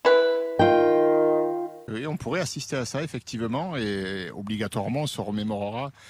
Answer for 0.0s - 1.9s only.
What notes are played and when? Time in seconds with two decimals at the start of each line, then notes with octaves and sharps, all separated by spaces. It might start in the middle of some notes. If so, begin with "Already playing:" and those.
0.05 E4 B4
0.59 D#3 F4 G5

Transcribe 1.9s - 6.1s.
On pourrait assister à ça, effectivement, et obligatoirement, on se remémorera